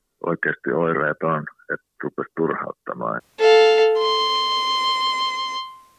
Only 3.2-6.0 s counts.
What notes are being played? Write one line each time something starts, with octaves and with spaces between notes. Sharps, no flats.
A4 F5
C6